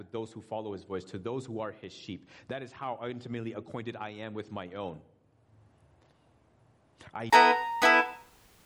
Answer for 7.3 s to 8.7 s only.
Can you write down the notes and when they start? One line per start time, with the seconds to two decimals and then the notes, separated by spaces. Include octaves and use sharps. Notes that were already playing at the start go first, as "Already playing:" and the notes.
7.33 B3 E4 A4 A#5
7.82 B3 E4 A4